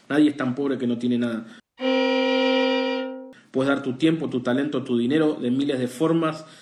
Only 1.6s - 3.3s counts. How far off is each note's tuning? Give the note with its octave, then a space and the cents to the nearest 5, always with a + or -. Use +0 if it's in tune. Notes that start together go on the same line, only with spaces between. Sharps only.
C4 +0 A#4 +35